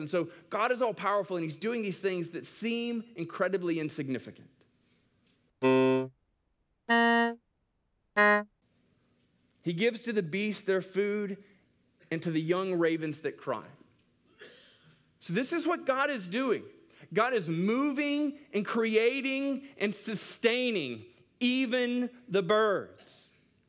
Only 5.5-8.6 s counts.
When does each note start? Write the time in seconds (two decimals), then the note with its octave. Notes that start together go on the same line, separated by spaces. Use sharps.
5.63 C3
6.90 A#3
8.17 G#3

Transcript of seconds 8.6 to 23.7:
He gives to the beasts their food and to the young ravens that cry. So, this is what God is doing. God is moving and creating and sustaining even the birds.